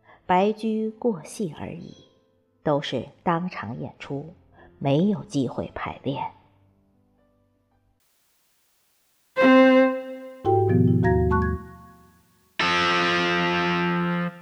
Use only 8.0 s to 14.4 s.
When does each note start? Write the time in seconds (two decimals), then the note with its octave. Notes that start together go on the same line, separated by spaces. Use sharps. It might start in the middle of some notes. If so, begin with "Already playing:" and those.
9.37 C4 C5
10.45 G#2 E4 F#4 G4 A4 G5
10.67 G#2 B2 D#3 F3 B3
10.88 E4
11.03 D#2 F#4 F5 A#5 G#6 A#6
11.29 G3 A3 A5 C#6 F#6
11.42 G#6
12.61 F3 A4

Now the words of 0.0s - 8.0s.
白驹过隙而已，都是当场演出。没有机会排练。